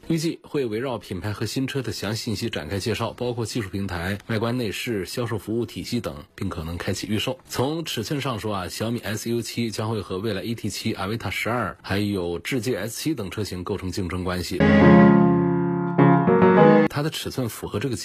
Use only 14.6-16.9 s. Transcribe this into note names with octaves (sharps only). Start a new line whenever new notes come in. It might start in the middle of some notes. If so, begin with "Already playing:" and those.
Already playing: F2 D#3 G#3 C#4
C#3 F3
C#3 F3
F#3 A#3
F#3 A#3
D#3 G#3 B3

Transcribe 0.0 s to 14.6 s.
预计会围绕品牌和新车的详细信息展开介绍，包括技术平台、外观内饰、销售服务体系等，并可能开启预售。从尺寸上说啊，小米 SU7 将会和蔚来 ET7、阿维塔十二还有智界 S7 等车型构成竞争关系。